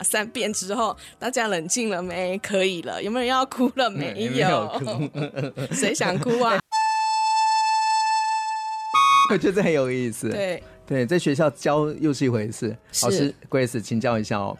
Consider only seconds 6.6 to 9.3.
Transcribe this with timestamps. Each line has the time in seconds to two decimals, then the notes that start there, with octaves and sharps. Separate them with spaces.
6.72 A5
8.94 C#6 D#6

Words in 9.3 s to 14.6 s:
我觉得很有意思。对。对，在学校教又是一回事。老师，Grace，请教一下哦。